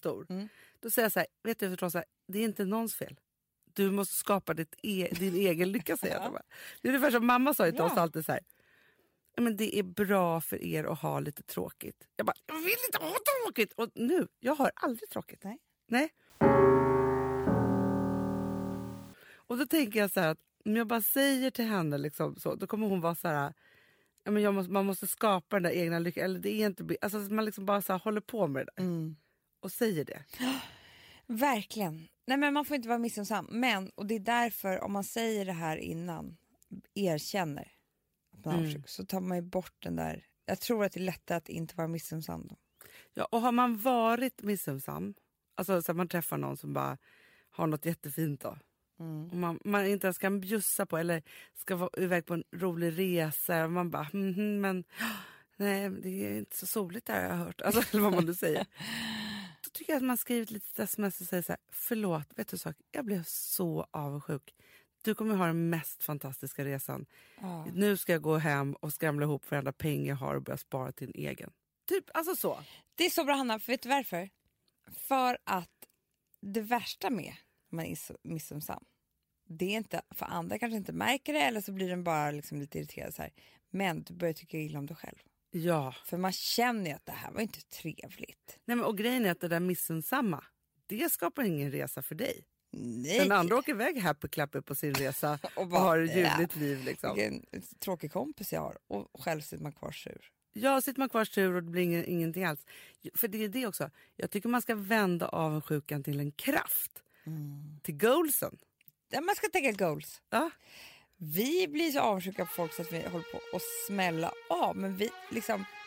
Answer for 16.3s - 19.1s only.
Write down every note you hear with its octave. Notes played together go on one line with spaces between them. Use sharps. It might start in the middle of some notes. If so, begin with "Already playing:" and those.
D#2 C3 C#4 G#4
D#1